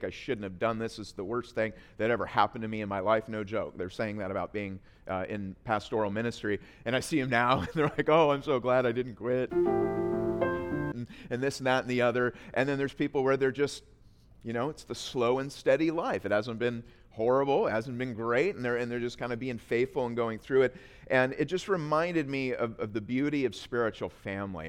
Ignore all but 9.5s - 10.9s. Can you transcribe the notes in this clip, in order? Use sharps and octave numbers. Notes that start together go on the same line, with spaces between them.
F3 F4
A2 G4
F3 G4
F3
A2
F3
F2 C5
F2
D3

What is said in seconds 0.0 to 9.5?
I shouldn't have done this. It's the worst thing that ever happened to me in my life. No joke. They're saying that about being uh, in pastoral ministry. And I see them now, and they're like, oh, I'm so glad I didn't quit,